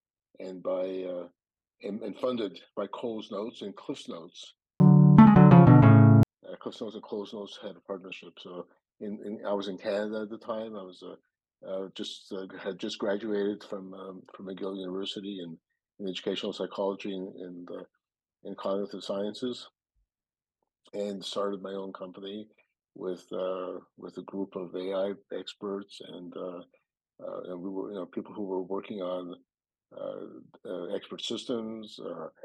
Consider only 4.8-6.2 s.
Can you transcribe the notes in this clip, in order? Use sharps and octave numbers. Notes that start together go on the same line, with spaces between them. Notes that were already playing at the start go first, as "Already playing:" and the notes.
Already playing: D3 F#3
A3
G#3
D3 F#3
C#3 F3
B2 D3
A2 C#3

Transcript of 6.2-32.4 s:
Uh, Notes and Close Notes had a partnership. So in, in I was in Canada at the time. I was uh, uh, just had just graduated from um, from McGill University in, in educational psychology and, in cognitive sciences and started my own company with uh, with a group of AI experts and uh, uh, and we were you know people who were working on uh, uh, expert systems, uh,